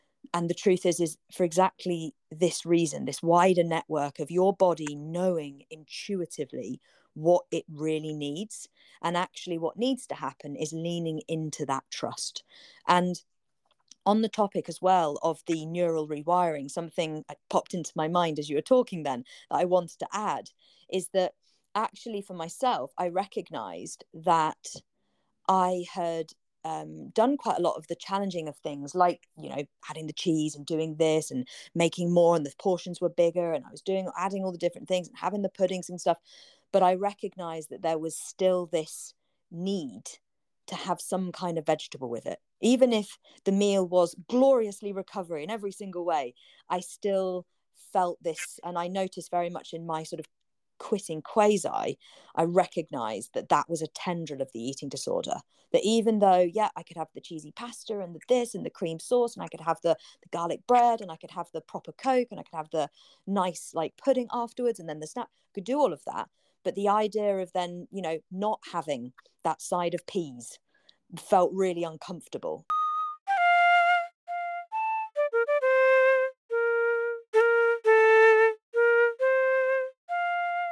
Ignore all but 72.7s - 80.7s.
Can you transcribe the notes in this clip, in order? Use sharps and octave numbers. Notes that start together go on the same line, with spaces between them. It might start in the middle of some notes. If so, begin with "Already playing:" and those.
Already playing: D#6
G5
F5
F5
A5
D5
A#4
D5
C5
A#4
A4
A#4
A4
A#4
C5
F5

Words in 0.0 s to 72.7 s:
And the truth is, is for exactly this reason, this wider network of your body knowing intuitively what it really needs. And actually, what needs to happen is leaning into that trust. And on the topic as well of the neural rewiring, something popped into my mind as you were talking then that I wanted to add is that actually for myself, I recognized that I had um, done quite a lot of the challenging of things, like, you know, adding the cheese and doing this and making more, and the portions were bigger, and I was doing adding all the different things and having the puddings and stuff. But I recognized that there was still this need to have some kind of vegetable with it. Even if the meal was gloriously recovery in every single way, I still felt this. And I noticed very much in my sort of quitting quasi, I recognized that that was a tendril of the eating disorder. That even though, yeah, I could have the cheesy pasta and the this and the cream sauce, and I could have the, the garlic bread, and I could have the proper Coke, and I could have the nice like pudding afterwards, and then the snack, I could do all of that. But the idea of then, you know, not having that side of peas felt really uncomfortable.